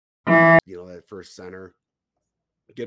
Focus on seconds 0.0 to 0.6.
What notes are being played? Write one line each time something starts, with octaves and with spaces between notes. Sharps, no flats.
E3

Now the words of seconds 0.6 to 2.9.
you know that first center, get